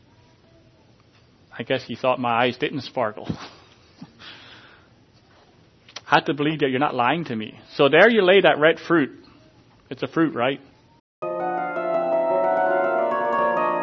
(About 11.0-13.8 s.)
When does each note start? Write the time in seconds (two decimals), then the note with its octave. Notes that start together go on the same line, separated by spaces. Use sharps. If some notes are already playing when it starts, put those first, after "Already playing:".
11.22 F3 D#5
11.40 D4 F#5
11.57 F4 F5
11.76 F3 E5
11.94 C4 E5
12.12 D#4 E5
12.30 F#3
12.44 D4 F#5
12.57 F#5
12.66 F4 F5
12.84 A#3 E5
12.98 F4 D5
13.11 C#5
13.21 A#3 D5
13.32 C#5
13.38 F3 D5
13.56 D4 D#5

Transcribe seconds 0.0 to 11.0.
I guess he thought my eyes didn't sparkle. I have to believe that you're not lying to me. So there you lay that red fruit. It's a fruit, right?